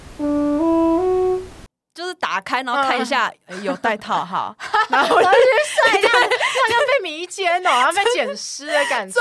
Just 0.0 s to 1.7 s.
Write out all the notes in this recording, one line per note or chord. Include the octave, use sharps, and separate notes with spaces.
D4
E4
F#4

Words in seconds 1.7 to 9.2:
就是打开，然后看一下、嗯欸、有带套哈，然后我就去睡，这样好像被迷奸哦，被捡尸的感觉。